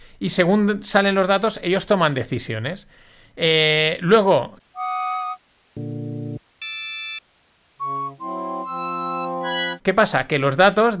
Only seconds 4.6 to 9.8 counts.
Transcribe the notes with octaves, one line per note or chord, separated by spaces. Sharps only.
F#5 D6 D#6
A#2 D3
D6 E6 A6
C#3 C#6
F#3 C4 E4 C6
F3 C4 E6
B5 F#6 G#6